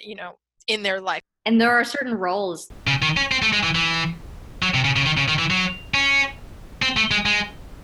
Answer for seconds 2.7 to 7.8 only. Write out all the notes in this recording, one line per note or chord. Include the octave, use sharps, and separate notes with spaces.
C#3
D#3
C#4
C4
A3
G#3
E3
E3
F#3
C3
C#3
C#3
D#3
C#3
D#3
E3
F#3
C#4
C4
A3
G#3
G#3